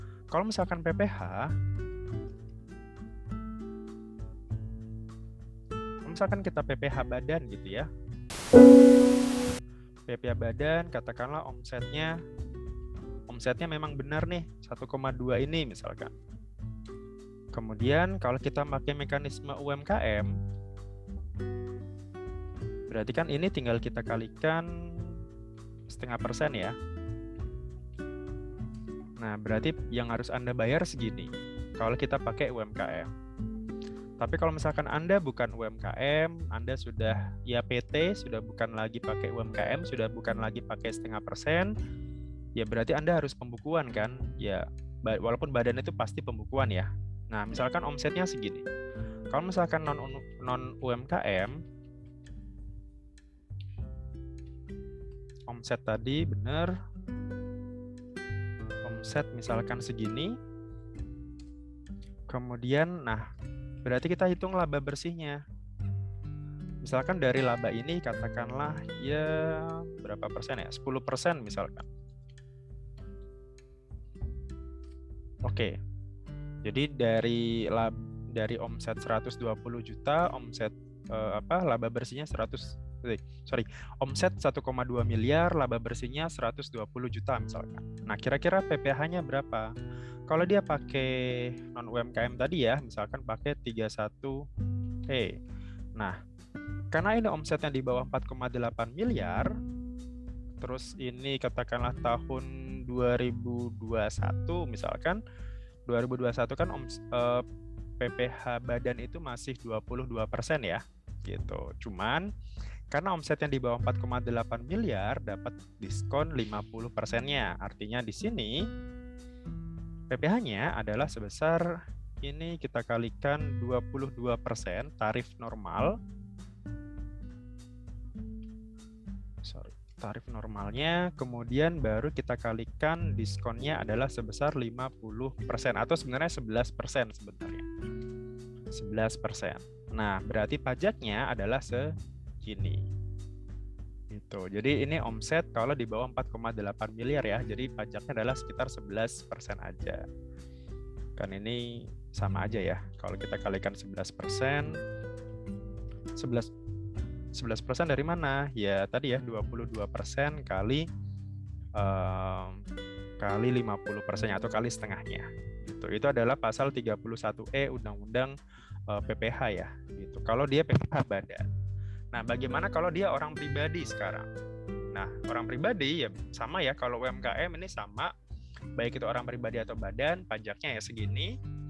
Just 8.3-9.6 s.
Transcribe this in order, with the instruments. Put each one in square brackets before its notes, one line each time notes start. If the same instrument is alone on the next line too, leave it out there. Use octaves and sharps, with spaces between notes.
[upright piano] B3 C#4 B4